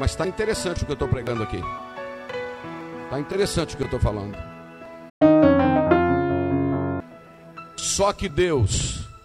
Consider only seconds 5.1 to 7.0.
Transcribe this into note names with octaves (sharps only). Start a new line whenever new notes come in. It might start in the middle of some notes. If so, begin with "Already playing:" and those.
D#3 D#4
F2 C#4
D#3 C4
D#4
F2 F4
C#3
F#2
C#3
F#2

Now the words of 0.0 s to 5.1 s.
Mas está interessante o que eu estou pregando aqui. Está interessante o que eu estou falando.